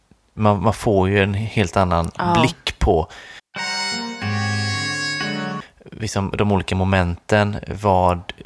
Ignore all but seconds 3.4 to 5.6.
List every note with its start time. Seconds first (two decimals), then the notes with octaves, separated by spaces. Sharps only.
3.56 G3 C5 F#5 A#5
3.92 A#3
4.22 G#2 C4 F#4 G4 C#5
4.74 D3
5.21 D3 F#3 G#3 D4 F#4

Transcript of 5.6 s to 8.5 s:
liksom, de olika momenten, vad